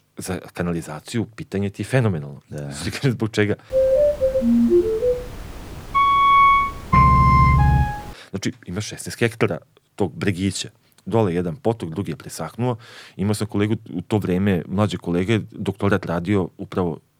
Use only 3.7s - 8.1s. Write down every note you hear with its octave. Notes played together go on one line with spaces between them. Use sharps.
C5
D5
C5
A#3
F4
A4
B4
C#6
E1 C#2 C#3 C6
G#5